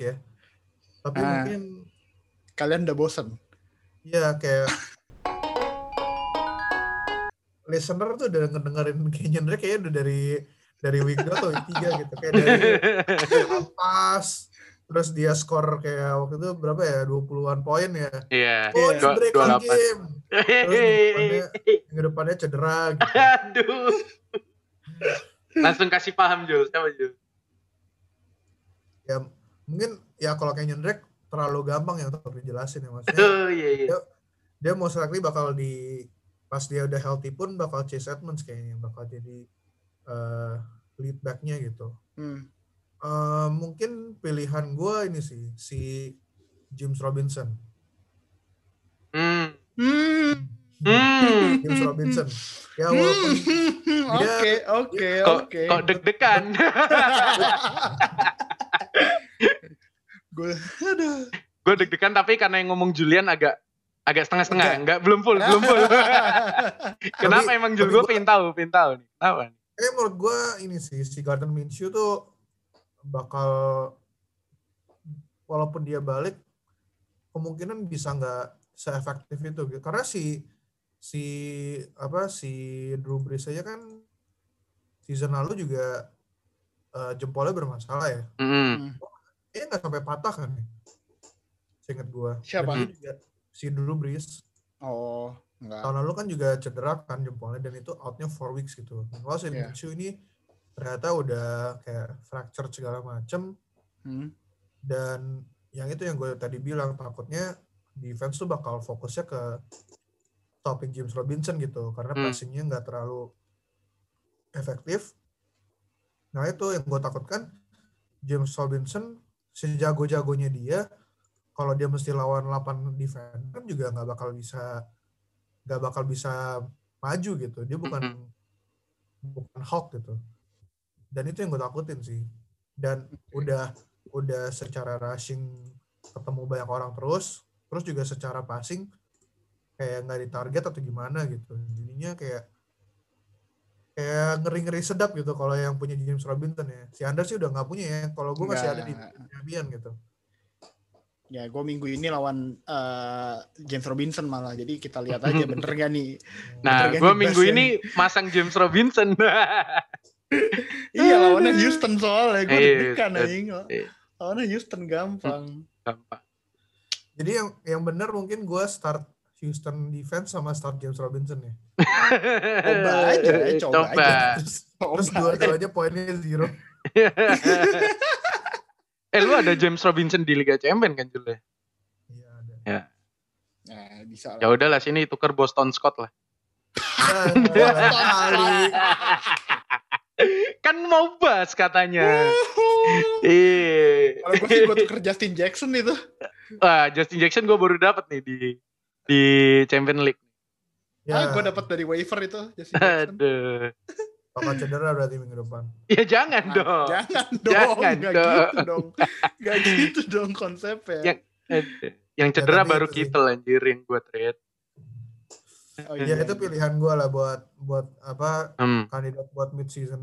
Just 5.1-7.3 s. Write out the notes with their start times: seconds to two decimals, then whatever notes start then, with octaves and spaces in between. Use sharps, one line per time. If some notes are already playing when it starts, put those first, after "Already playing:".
5.25 F#4 G#5
5.43 D#4
5.56 B3
5.61 C#4
5.92 G#5
5.97 C#4 B5
6.08 G#5
6.16 B5
6.34 D#4 D#6
6.47 F#6
6.59 G#6
6.71 F#4
7.07 G#4